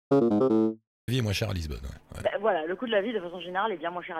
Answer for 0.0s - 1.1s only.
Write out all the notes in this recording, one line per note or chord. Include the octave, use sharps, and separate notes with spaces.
C#3
A#2
G#2
C3
A2